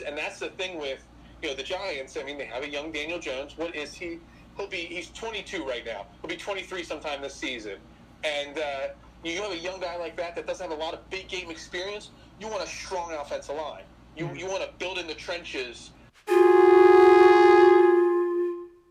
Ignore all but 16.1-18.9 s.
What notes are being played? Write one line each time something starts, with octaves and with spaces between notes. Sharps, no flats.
F4 F#4 G#4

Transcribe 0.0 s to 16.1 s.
And that's the thing with you know the Giants. I mean, they have a young Daniel Jones. What is he? He'll be he's 22 right now. He'll be 23 sometime this season. And uh, you have a young guy like that that doesn't have a lot of big game experience. You want a strong offensive line. You Mm-hmm. you want to build in the trenches